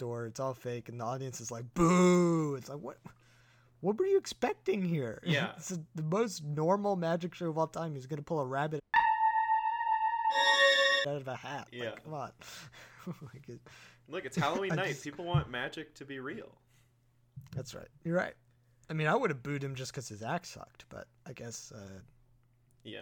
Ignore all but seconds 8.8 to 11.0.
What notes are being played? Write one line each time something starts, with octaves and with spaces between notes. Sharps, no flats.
A5 A#5
C#5 A6 A#6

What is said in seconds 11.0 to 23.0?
out of a hat Yeah. like, come on Like, it- Look, it's Halloween night. just- People want magic to be real. that's right you're right i mean i would have booed him just because his act sucked but i guess uh, Yeah.